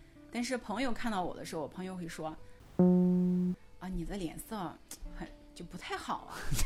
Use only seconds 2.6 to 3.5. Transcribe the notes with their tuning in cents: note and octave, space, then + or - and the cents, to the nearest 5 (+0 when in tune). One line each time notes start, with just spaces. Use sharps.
F#3 -45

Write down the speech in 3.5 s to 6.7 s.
啊，你的脸色很就不太好啊。